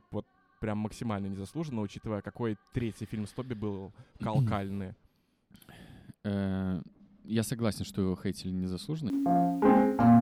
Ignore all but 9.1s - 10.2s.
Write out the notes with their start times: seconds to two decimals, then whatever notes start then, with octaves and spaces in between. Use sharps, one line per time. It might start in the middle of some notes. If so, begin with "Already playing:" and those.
Already playing: C#4
9.26 F3
9.62 G#3 C4
9.99 A#2 C4